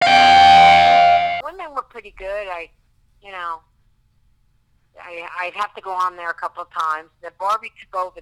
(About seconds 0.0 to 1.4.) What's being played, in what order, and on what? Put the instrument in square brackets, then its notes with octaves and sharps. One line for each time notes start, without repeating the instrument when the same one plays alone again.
[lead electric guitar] F5 G5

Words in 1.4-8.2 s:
women were pretty good. I, you know, I, I'd have to go on there a couple of times. The Barbie took over